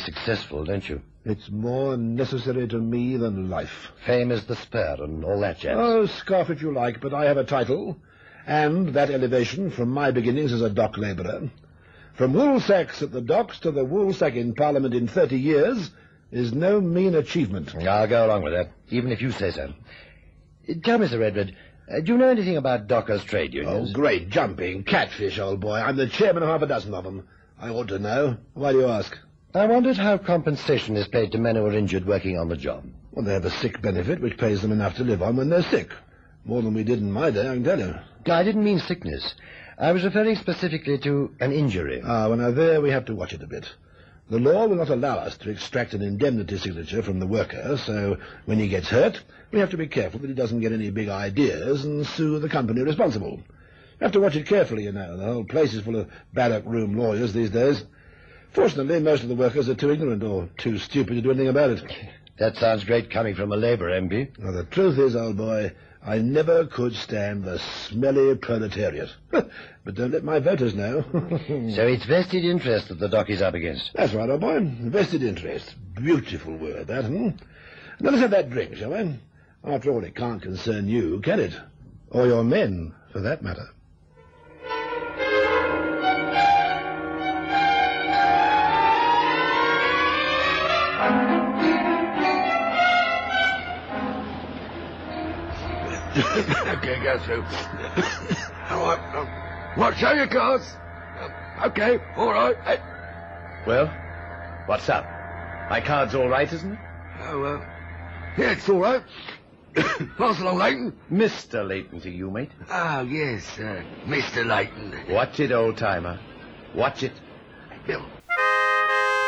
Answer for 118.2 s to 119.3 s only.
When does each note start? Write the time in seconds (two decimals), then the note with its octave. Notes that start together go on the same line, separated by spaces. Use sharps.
118.30 F5
118.37 G#4 C5 D#5
118.87 G#4 C5